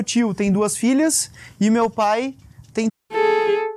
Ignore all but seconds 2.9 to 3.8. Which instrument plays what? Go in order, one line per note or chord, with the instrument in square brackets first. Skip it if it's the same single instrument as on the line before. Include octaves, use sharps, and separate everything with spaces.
[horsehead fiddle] G#4 A4